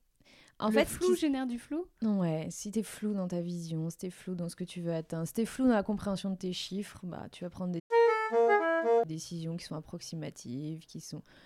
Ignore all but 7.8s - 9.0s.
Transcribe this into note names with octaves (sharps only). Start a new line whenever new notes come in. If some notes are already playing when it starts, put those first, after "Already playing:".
A#4
A4
A#3
G#4
E4
A#3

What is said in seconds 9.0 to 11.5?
décisions qui sont approximatives, qui sont